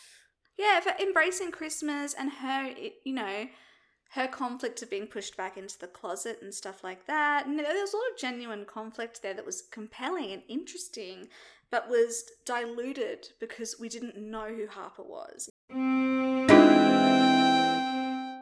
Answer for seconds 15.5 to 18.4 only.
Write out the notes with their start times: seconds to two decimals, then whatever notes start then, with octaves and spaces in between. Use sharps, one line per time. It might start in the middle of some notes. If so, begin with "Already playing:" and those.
15.72 C4
16.49 E3 G#3 D4 D#4 F4 G5